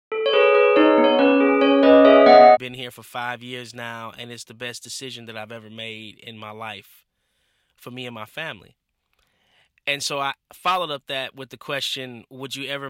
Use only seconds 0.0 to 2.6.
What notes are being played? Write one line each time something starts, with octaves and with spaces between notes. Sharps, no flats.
A4
C#5
G#4 B4
G#4 B4
D#4 C#5
B3
C#5
C#4 B4
G#4
C#4 C#5
C#4 B4 D#5
G#4 C#5 E5
B3 D#5 F#5